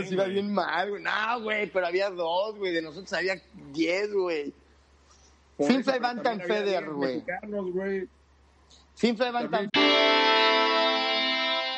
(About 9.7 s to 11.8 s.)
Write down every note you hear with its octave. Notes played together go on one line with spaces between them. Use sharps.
A3 C4 D4 E4 G4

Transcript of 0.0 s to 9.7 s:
nos iba güey. bien mal, güey. No, güey, pero había dos, güey. De nosotros había diez, güey. Eso, Van Tan Feder, güey. Finfly Van Tan.